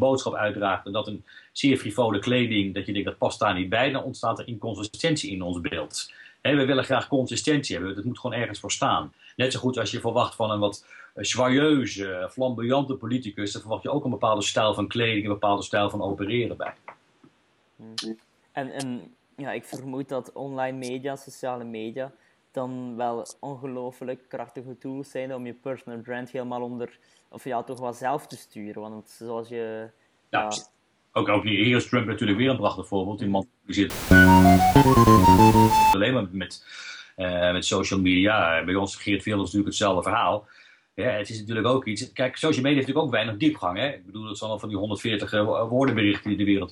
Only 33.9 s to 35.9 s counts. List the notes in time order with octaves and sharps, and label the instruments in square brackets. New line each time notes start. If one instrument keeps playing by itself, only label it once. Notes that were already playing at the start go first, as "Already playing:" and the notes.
[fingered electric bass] F#2 [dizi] F#6
[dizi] A#5
F5
F#5
[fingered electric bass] C#3 [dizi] A5
[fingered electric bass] C3 [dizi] A#5
[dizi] C#6
[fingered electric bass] A#2 [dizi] C6
[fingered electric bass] A2 [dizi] C6
[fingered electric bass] F#2
[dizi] A#5
[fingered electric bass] F#2
[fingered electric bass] A2 [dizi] A5
[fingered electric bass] A2 [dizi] A#5
[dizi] A5